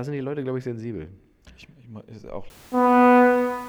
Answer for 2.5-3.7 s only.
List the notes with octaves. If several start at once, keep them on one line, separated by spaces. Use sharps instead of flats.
B3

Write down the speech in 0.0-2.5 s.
sind die Leute, glaube ich, sensibel. Ich, ist auch